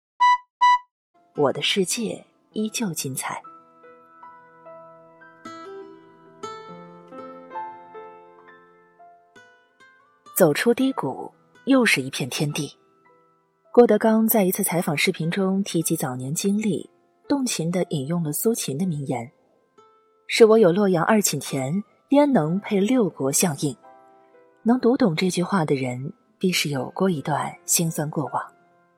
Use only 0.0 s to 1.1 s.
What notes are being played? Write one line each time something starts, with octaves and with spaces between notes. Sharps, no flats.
B5
B5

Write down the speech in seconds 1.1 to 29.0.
我的世界依旧精彩。走出低谷。又是一片天地。郭德纲在一次采访视频中提及早年经历，动情的引用了苏秦的名言：“是我有洛阳二顷田，焉能配六国相印？”能读懂这句话的人，必是有过一段辛酸过往。